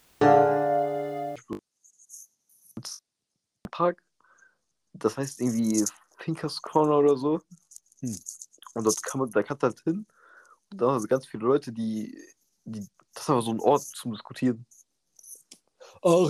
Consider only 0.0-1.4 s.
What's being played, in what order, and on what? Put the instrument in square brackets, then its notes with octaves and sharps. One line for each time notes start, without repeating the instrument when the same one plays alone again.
[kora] D3 [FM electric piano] G#4 D5 F5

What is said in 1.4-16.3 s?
nicht, Tag. Das heißt irgendwie Thinkers Corner oder so. Hm. Und dort kann man, da kannst du halt hin. Und da sind ganz viele Leute, die, die. Das ist aber so ein Ort zum Diskutieren. Ach,